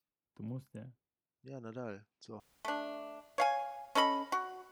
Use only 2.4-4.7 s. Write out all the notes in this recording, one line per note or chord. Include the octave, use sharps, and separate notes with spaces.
A3 D4
C#5 F5 G#5
C#4 A4 D#5 B5
F#4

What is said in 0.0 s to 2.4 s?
du musst, ja. Ja, Nadal, so.